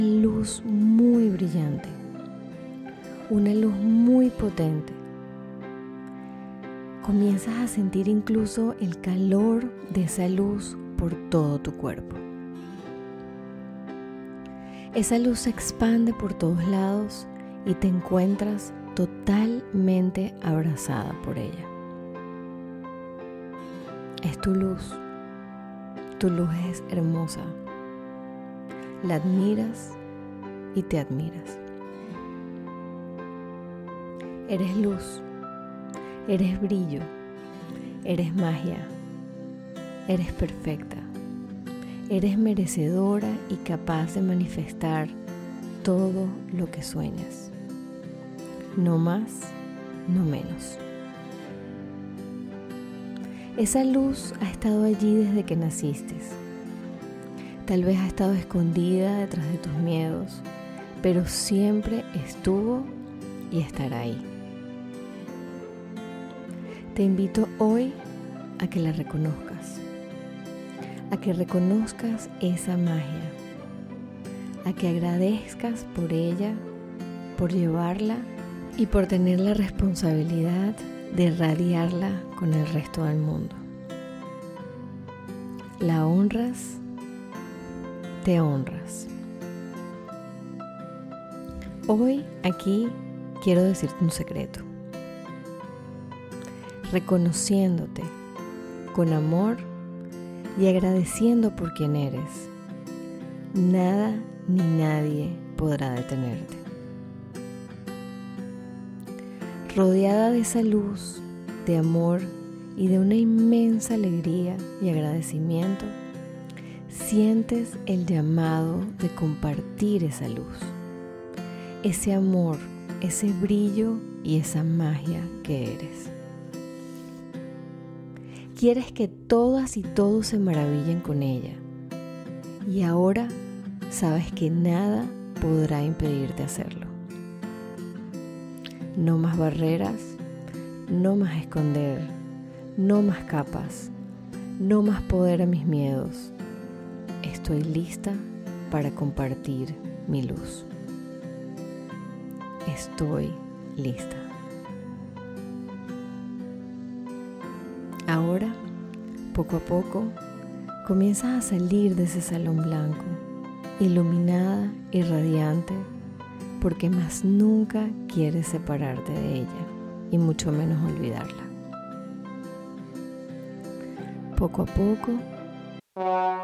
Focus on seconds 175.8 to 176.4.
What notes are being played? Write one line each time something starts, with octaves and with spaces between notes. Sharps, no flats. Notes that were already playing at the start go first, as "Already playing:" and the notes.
F#3